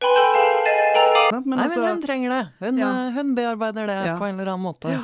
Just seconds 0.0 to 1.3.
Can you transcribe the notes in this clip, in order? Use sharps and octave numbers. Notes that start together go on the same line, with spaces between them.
B4 G5 G#5 B5 C6
A4 G5 C6 G6 E7
G#4 A#4 F5 G5 A5
D#5 G#5 A6 C7 E7
A4 B4 G5 A#5 E6 F7
F5 D6 D#6 D#7 F#7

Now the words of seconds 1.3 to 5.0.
sant? Nei, altså- men hun trenger det. Hun, Ja. eh, hun bearbeider det Ja. på en eller annen måte.